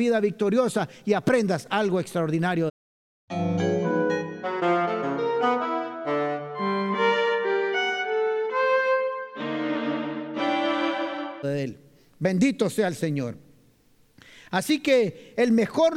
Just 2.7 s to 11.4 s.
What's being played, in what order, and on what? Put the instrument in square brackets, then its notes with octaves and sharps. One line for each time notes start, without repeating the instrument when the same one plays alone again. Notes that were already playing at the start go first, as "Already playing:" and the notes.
[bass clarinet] G2 [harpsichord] F3 E5 [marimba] G3 F5 [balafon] C#4
[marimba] F4 G#4 C#5 [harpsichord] F#5 G5 B5
[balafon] E3 A#3 D#4 [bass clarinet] B4
[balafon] A#4 [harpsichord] G#5 [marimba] A#6
[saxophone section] F#3
F3
A3
C#3
A#4
B3
E4
D3
[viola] G3 C6
A#4 D5
G4
F#5
A4
C5
[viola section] D3 A#3 D4 D#4
D4 E4 C#5 D5 G5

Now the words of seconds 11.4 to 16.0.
de Él. Bendito sea el Señor. Así que el mejor